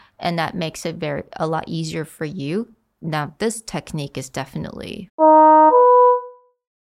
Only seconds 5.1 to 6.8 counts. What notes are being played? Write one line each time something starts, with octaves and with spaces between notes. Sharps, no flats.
D#4
B4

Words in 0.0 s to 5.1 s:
and that makes it very a lot easier for you, now this technique is definitely